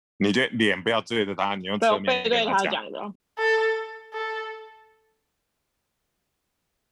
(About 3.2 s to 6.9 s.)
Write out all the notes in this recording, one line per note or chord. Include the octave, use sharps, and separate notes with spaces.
A4
A4